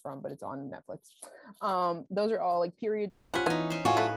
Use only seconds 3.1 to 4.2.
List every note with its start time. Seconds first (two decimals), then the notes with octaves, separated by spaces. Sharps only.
3.34 F3 G3 C#4 F4 F#5 B6
3.46 E3 F3 B3 D#4 G#5
3.70 C#4 C5
3.85 A2 F4 F#4 F5 G#5 C#6
3.97 F#3 A3 B4